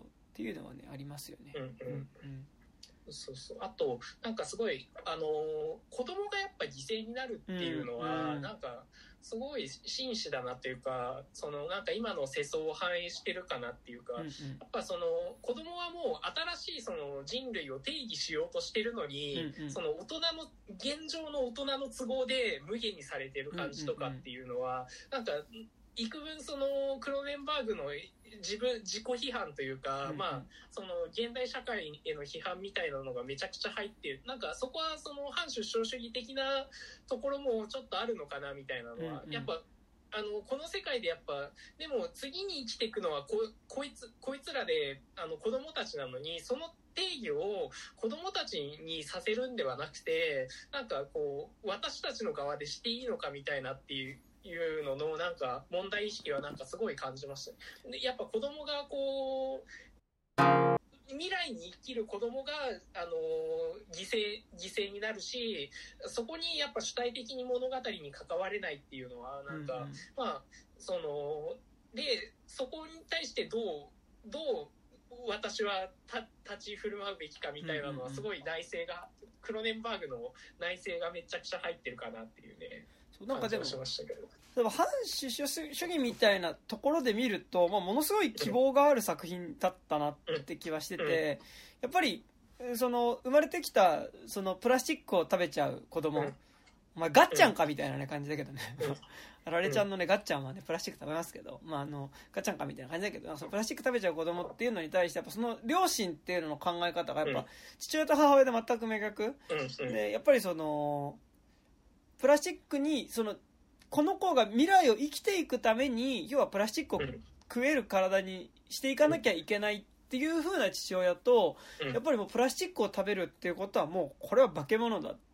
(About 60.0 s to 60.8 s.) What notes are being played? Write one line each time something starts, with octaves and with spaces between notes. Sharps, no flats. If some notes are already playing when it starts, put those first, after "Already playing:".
C#3 F3 A#3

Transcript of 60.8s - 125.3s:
未来に生きる子供が、あの犠牲、犠牲になるし、そこにやっぱ主体的に物語に関われないっていうのは、なんか、うんうん、まあ、その、で、そこに対してどう、どう、私は立ち振る舞うべきかみたいなのはすごい内政が、クロネンバーグの内政がめちゃくちゃ入ってるかなっていうね。なんかでも、でも反主主主義みたいなところで見ると、まあ、ものすごい希望がある作品だったなって気はしてて、やっぱり、その、生まれてきた、その、プラスチックを食べちゃう子供、まあ、ガッチャンかみたいなね、感じだけどね。ラレちゃんのね、ガッチャンはね、プラスチック食べますけど、まあ、あの、ガッチャンかみたいな感じだけど、そのプラスチック食べちゃう子供っていうのに対して、やっぱその両親っていうのの考え方が、やっぱ、父親と母親で全く明確。で、やっぱりその、プラスチックに、その、この子が未来を生きていくために、要はプラスチックを食える体にしていかなきゃいけないっていう風な父親と、やっぱりもうプラスチックを食べるっていうことはもう、これは化け物だっ